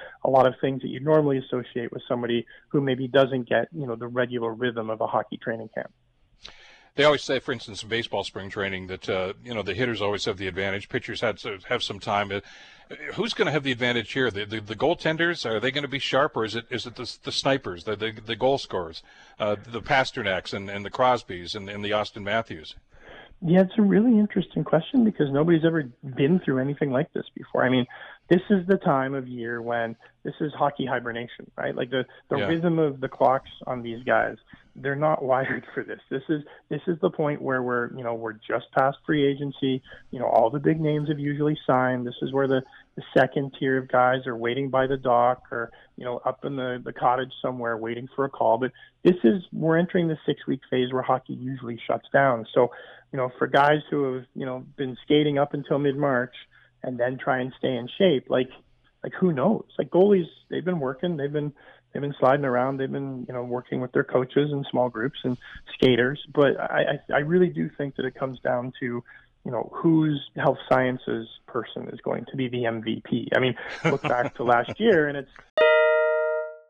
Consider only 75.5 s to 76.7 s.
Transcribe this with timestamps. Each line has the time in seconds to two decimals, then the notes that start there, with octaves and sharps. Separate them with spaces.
75.57 A#4 D#5